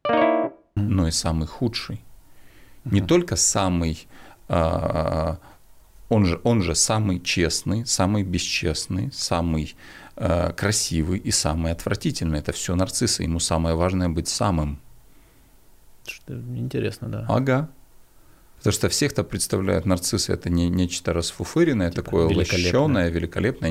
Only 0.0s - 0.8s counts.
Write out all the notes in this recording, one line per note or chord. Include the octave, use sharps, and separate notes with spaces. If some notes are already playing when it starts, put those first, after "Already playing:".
A#3 D#4 E4 C#5 D5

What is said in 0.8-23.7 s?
но и самый худший. Угу. Не только самый а, он же, он же самый честный, самый бесчестный, самый э, красивый и самый отвратительный. Это все нарциссы. Ему самое важное быть самым. Что интересно, да. Ага. Потому что всех, кто представляет нарциссы, это не нечто расфуфыренное, типа такое лощеное, великолепное.